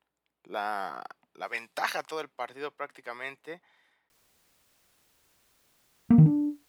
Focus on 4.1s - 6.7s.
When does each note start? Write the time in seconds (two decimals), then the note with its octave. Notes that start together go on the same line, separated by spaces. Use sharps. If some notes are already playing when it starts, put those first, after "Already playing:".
6.10 A#3
6.18 D#3
6.26 D4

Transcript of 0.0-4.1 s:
la, la ventaja todo el partido prácticamente